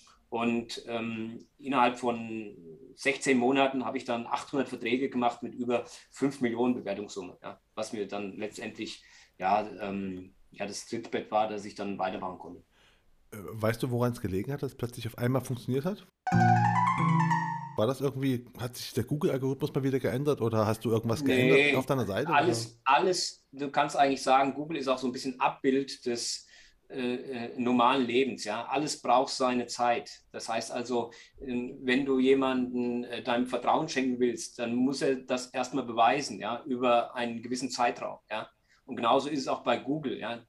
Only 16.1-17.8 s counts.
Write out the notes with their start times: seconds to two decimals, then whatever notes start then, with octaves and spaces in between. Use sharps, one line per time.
16.27 F#5
16.32 A#2 F3 G5
16.40 F#5
16.48 G5
16.56 G#5
16.65 A5
16.75 B5
16.87 C6
16.98 C#3 E3 C#6
17.09 B5
17.20 A5
17.31 A#5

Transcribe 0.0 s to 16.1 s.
Und ähm, innerhalb von 16 Monaten habe ich dann 800 Verträge gemacht mit über 5 Millionen Bewertungssumme, ja, was mir dann letztendlich ja, ähm, ja das Trittbett war, dass ich dann weitermachen konnte. Äh, weißt du, woran es gelegen hat, dass es plötzlich auf einmal funktioniert hat?